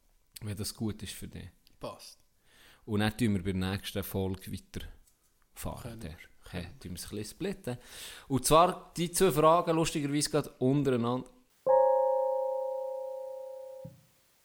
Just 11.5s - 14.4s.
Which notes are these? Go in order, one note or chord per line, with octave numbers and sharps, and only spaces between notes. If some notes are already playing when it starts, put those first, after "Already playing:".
C5 C#5 G#5 A#5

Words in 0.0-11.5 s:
Wenn das gut ist für dich. Passt. Und dann tun wir bei der nächsten Folge weiterfahren. Der. Okay, tun wir es ein bisschen splitten. Und zwar, die zwei Fragen, lustigerweise gerade untereinander,